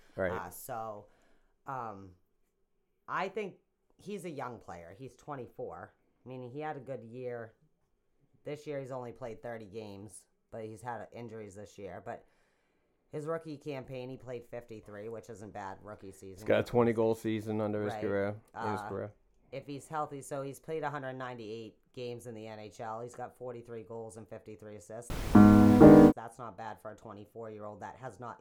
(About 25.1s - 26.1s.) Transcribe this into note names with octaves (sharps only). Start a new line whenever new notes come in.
G#2 B3
D#3 G#3 D4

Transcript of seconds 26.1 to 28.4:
That's not bad for a 24 year old that has not.